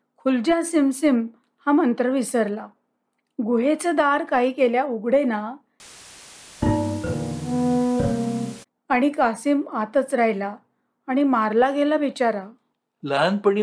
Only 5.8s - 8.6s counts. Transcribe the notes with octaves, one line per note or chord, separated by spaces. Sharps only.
G2 A#3 B3 D#4 F4 D5
E2 A#2 D3 D#3 B4
B3
C3 G3 A3 A#3 C#5